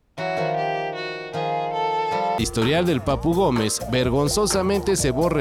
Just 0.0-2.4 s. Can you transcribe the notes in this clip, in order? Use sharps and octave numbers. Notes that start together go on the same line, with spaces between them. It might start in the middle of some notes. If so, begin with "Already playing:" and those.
E3 F#3 F#4
D#3 F3
G4
F#4
D#3 F3 G#4
A4
F3 G3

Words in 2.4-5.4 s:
historial del Papu Gómez vergonzosamente se borre